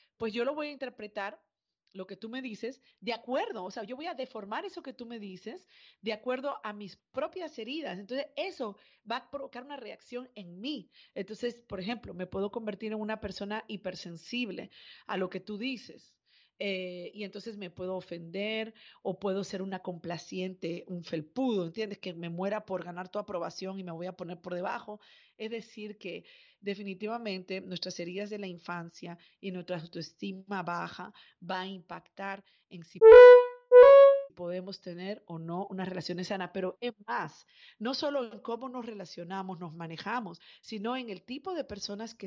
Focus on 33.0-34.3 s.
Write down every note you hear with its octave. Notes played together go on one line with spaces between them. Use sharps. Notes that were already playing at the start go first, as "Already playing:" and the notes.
A4
B4
B4
C#5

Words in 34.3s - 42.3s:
podemos tener o no unas relaciones sanas. Pero es más, no solo en cómo nos relacionamos, nos manejamos, sino en el tipo de personas que